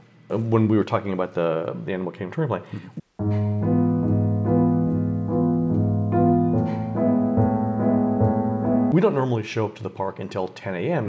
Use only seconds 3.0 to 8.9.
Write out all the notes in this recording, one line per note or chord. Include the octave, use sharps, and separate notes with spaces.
G#2
E3 B3 F4
G#2
E3 B3 F4
G#2
E3 B3 F4
G#2
E3 B3 F4
A2
G#3 B3 E4
A2
G#3 B3 E4
A2
G#3 B3 E4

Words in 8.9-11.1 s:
we don't normally show up to the park until 10 a.m.